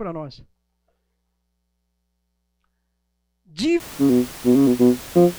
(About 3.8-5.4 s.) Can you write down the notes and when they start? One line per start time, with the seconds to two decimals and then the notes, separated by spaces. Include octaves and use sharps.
4.00 C#3
4.09 B2
4.45 B2
4.55 C#3
4.67 B2
4.80 B2
5.16 F3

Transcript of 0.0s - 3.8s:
para nós. De